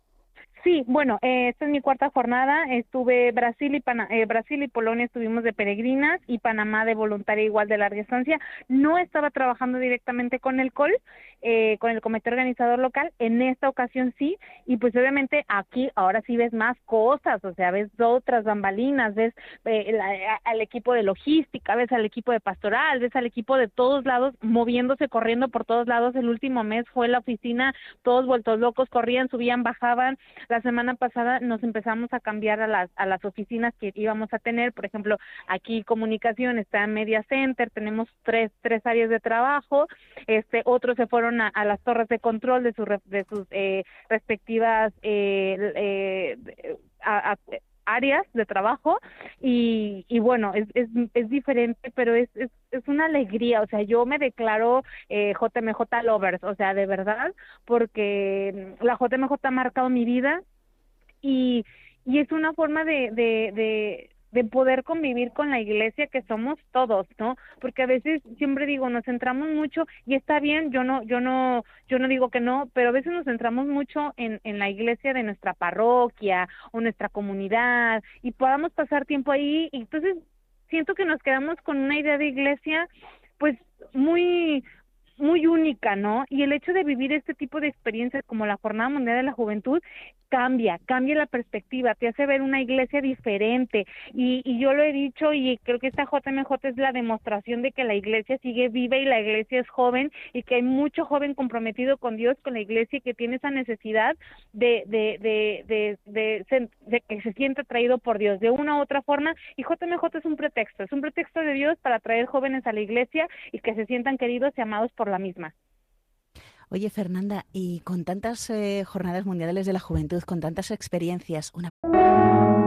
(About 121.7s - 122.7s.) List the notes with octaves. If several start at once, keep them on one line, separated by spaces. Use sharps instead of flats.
E4
G#3 F#4
A2
G#3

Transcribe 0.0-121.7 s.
Sí, bueno, eh, esta es mi cuarta jornada. Estuve Brasil y eh, Brasil y Polonia estuvimos de peregrinas y Panamá de voluntaria igual de larga estancia. No estaba trabajando directamente con el COL, eh, con el comité organizador local. En esta ocasión sí, y pues obviamente aquí ahora sí ves más cosas, o sea, ves otras bambalinas, ves al equipo de logística, ves al equipo de pastoral, ves al equipo de todos lados moviéndose, corriendo por todos lados. El último mes fue la oficina, todos vueltos locos, corrían, subían, bajaban la semana pasada nos empezamos a cambiar a las, a las oficinas que íbamos a tener. Por ejemplo, aquí comunicación está en Media Center, tenemos tres, tres áreas de trabajo. Este, otros se fueron a, las torres de control de, de sus eh, respectivas eh, eh, áreas de trabajo. Y, y bueno, es, es, es diferente, pero es, es, es una alegría, o sea, yo me declaro eh, JMJ Lovers, o sea, de verdad, porque la JMJ ha marcado mi vida. Y, y es una forma de, de de poder convivir con la iglesia que somos todos, ¿no? Porque a veces siempre digo, nos centramos mucho y está bien, yo no yo no yo no digo que no, pero a veces nos centramos mucho en en la iglesia de nuestra parroquia o nuestra comunidad y podamos pasar tiempo ahí y entonces siento que nos quedamos con una idea de iglesia pues muy muy única, ¿no? Y el hecho de vivir este tipo de experiencias como la Jornada Mundial de la Juventud cambia, cambia la perspectiva, te hace ver una iglesia diferente. Y, y yo lo he dicho y creo que esta JMJ es la demostración de que la iglesia sigue viva y la iglesia es joven y que hay mucho joven comprometido con Dios, con la iglesia y que tiene esa necesidad de, de, de, de, de, que se sienta atraído por Dios de una u otra forma. Y JMJ es un pretexto, es un pretexto de Dios para atraer jóvenes a la iglesia y que se sientan queridos y amados por la misma. Oye, Fernanda, y con tantas eh, jornadas mundiales de la juventud, con tantas experiencias, una